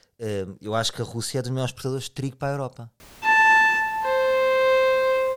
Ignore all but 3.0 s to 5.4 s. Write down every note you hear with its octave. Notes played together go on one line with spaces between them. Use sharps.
A5
C5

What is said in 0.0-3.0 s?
Ahm, eu acho que a Rússia é dos maiores exportadores de trigo para a Europa.